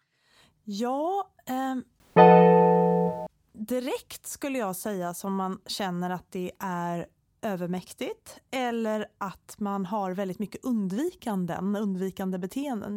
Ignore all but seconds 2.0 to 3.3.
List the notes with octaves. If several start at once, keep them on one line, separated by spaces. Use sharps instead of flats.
F3 A4 B4 D#5 F#5 A5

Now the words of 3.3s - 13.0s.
direkt skulle jag säga som man känner att det är övermäktigt eller att man har väldigt mycket undvikanden, undvikande beteenden.